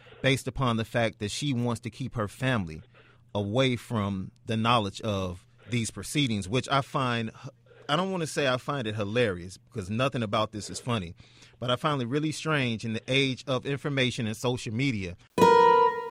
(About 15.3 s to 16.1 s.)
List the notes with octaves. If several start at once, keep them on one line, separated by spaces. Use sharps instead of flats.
A#4 B4